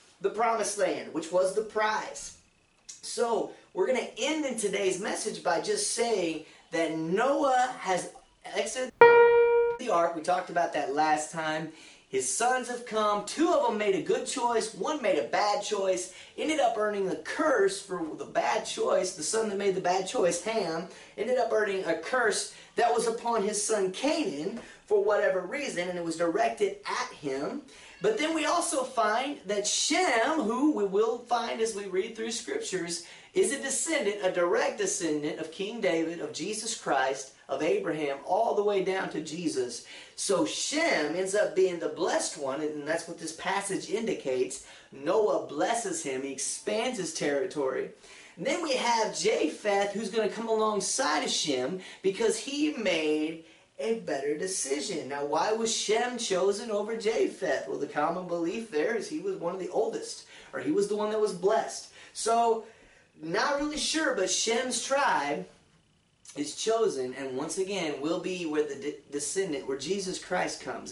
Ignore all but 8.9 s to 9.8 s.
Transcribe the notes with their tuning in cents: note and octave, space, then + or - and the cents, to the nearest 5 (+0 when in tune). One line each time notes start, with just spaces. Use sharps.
A#4 +20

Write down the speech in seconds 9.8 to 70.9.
the ark. We talked about that last time. His sons have come. Two of them made a good choice. One made a bad choice. Ended up earning the curse for the bad choice. The son that made the bad choice, Ham, ended up earning a curse that was upon his son Canaan for whatever reason, and it was directed at him. But then we also find that Shem, who we will find as we read through scriptures, is a descendant, a direct descendant of King David, of Jesus Christ, of Abraham, all the way down to Jesus. So Shem ends up being the blessed one, and that's what this passage indicates. Noah blesses him, he expands his territory. And then we have Japheth, who's going to come alongside of Shem because he made a better decision. Now, why was Shem chosen over Japheth? Well, the common belief there is he was one of the oldest, or he was the one that was blessed. So, not really sure, but Shem's tribe is chosen, and once again will be where the de- descendant, where Jesus Christ comes.